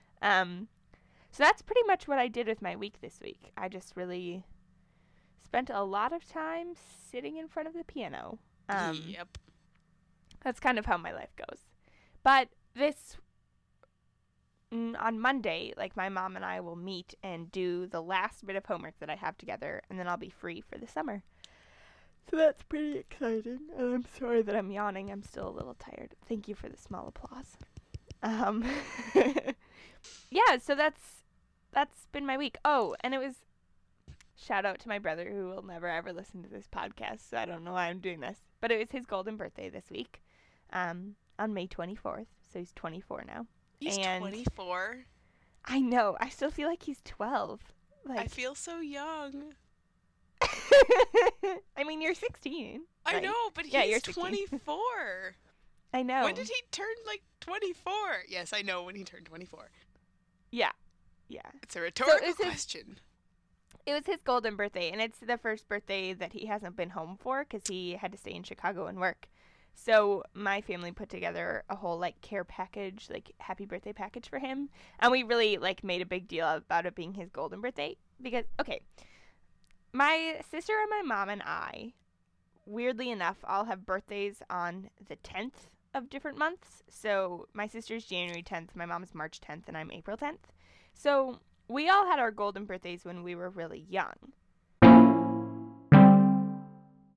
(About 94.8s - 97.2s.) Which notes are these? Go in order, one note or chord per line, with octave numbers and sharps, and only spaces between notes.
A2 F3 A#3 C#4 E4
D3 G3 C4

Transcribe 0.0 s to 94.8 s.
Um, so that's pretty much what I did with my week this week. I just really spent a lot of time sitting in front of the piano. Um, yep. that's kind of how my life goes. But this on Monday, like my mom and I will meet and do the last bit of homework that I have together, and then I'll be free for the summer. So that's pretty exciting. And I'm sorry that I'm yawning. I'm still a little tired. Thank you for the small applause. Um, yeah. So that's that's been my week. Oh, and it was shout out to my brother who will never ever listen to this podcast. So I don't know why I'm doing this, but it was his golden birthday this week. um, on May 24th. So he's 24 now. He's And- 24. I know. I still feel like he's 12. I feel so young. I mean, you're 16. I right? know, but he's Yeah, you're 24. I know. When did he turn like 24? Yes, I know when he turned 24. Yeah. Yeah. It's a rhetorical is his- question. It was his golden birthday, and it's the first birthday that he hasn't been home for because he had to stay in Chicago and work. So my family put together a whole like care package, like happy birthday package for him, and we really like made a big deal about it being his golden birthday because okay, my sister and my mom and I, weirdly enough, all have birthdays on the tenth of different months. So my sister's January tenth, my mom's March tenth, and I'm April tenth. So we all had our golden birthdays when we were really young.